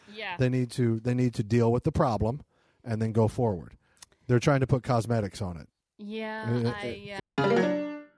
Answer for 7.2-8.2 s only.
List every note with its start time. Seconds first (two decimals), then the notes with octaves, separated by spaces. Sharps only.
7.38 C#3
7.44 G3
7.50 A#3
7.56 F#3
7.63 D4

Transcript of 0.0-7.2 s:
Yeah. They need to they need to deal with the problem and then go forward. They're trying to put cosmetics on it. yeah, It- I, it- yeah.